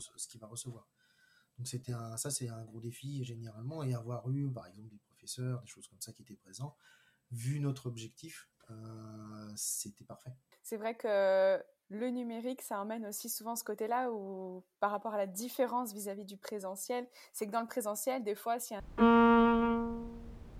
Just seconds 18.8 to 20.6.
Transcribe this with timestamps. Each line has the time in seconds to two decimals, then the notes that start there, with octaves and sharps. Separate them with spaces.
18.99 A#3